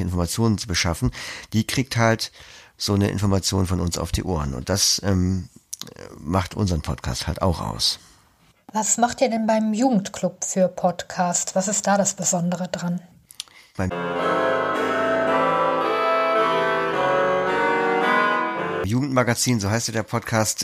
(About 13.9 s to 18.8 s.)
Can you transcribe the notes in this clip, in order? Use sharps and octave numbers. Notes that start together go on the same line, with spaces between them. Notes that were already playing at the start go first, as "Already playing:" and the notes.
Already playing: F2 C#3 F3
G#2 D#3 F#3 A3 C4
G2 D#3 F#3 A3 C4
A2 E3 G3 C4
E3 A3 C4 E4 G#4
E2 C3 E3 A3
D2 C#3 F#3
D#3 F#3 A#3 D4 F#4
E3 G#3 B3
G2 D3 F3